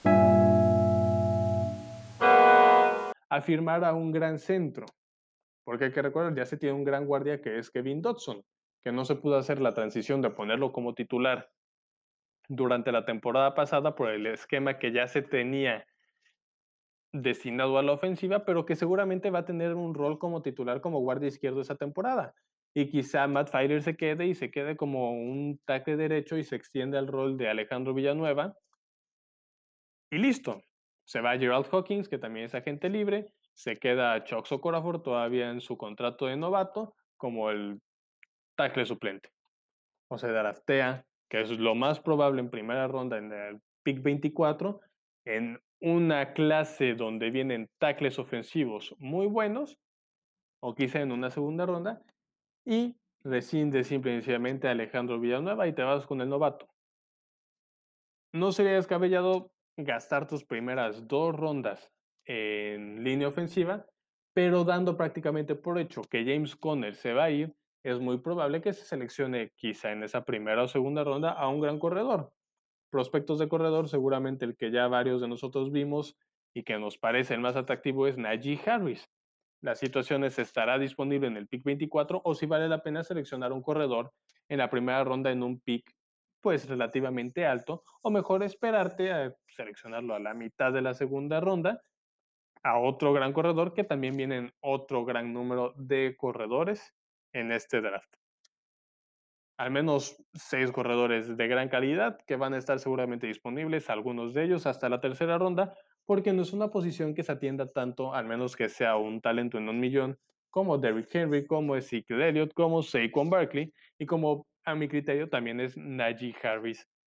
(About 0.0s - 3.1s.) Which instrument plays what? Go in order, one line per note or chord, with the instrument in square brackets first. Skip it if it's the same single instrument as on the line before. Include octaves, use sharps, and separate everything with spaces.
[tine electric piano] G2 A#2 G3 D4 E5 G#5
[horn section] F#3 G#3 A#3 B3 B4